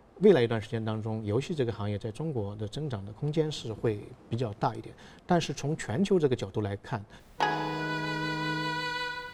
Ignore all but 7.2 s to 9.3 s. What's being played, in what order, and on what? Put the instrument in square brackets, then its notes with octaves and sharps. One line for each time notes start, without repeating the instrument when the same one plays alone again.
[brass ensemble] D#3 G#3 A3 [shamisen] F#3 G#4 [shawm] B4